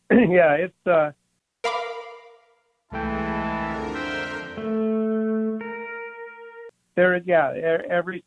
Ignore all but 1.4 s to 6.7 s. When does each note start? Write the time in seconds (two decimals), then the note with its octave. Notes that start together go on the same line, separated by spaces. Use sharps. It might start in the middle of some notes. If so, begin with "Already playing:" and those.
1.64 A#4 F5 B5 D6
2.92 C2 E3 G#3 A3 E4 G5 A5
3.57 F2 D3 A#4
3.94 C5 E5 G5
4.57 A3
5.61 A#4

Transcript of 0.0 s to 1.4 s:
yeah, it's uh